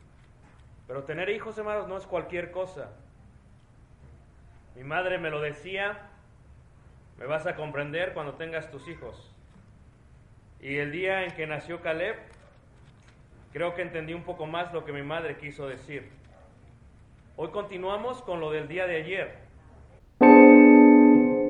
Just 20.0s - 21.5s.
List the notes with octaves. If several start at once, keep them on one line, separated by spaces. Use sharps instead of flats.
B3 D4 G#4 C5 A5 C#7